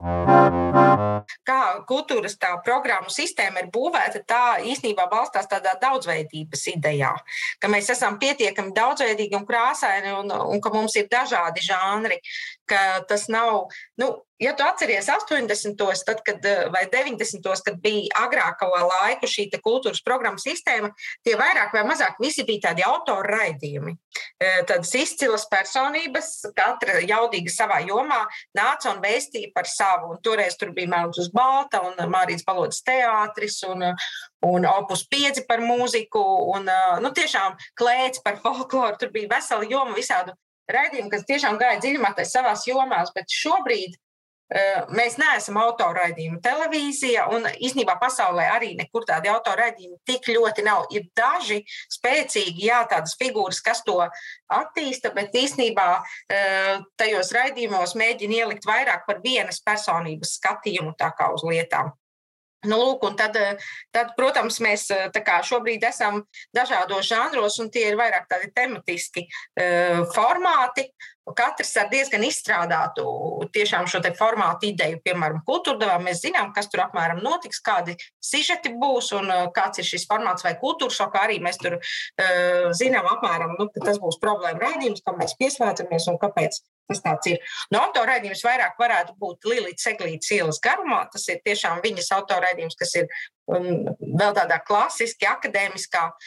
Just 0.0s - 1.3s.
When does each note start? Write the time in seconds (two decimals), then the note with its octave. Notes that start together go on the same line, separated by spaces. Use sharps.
0.01 F2
0.24 C#3 G3 C4 F4
0.47 F2
0.71 C#3 G3 C4 F4
0.94 G#2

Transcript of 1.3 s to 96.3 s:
kā kultūras tā programmu sistēma ir būvēta, tā īstenībā balstās tādā daudzveidības idejā, ka mēs esam pietiekami daudzveidīgi un krāsaini un, un ka mums ir dažādi žanri, ka tas nav, nu, Ja tu atceries 80. Tad, kad, vai 90. kad bija agrākā laika šī kultūras programma sistēma, tie vairāk vai mazāk visi bija tādi autora raidījumi. E, tādas izcilas personības, katra jaudīga savā jomā, nāca un vēstīja par savu. Un toreiz tur bija Melns uz Balta un Mārijas Balodas teātris un, un opus 5 par mūziku un nu, tiešām klēts par folkloru. Tur bija vesela joma visādu raidījumu, kas tiešām gāja dziļumā savās jomās, bet šobrīd Mēs neesam autoraidījuma televīzija, un īstenībā pasaulē arī nekur tādi autoraidījumi tik ļoti nav. Ir daži spēcīgi, jā, tādas figūras, kas to attīsta, bet īstenībā tajos raidījumos mēģina ielikt vairāk par vienas personības skatījumu uz lietām. Nu, lūk, tad, tad, protams, mēs kā, šobrīd esam dažādos žanros, un tie ir vairāk tādi tematiski uh, formāti. Katrs ar diezgan izstrādātu tiešām šo formātu ideju, piemēram, kultūrdevā. Mēs zinām, kas tur apmēram notiks, kādi sižeti būs un kāds ir šis formāts vai kultūras šokā. Arī mēs tur uh, zinām apmēram, nu, ka tas būs problēma raidījums, kam mēs pieslēdzamies un kāpēc Tas tāds ir. No autoraidījums vairāk varētu būt Līta Seglītas ielas garumā. Tas ir tiešām viņas autoraidījums, kas ir um, vēl tādā klasiski, akadēmiskā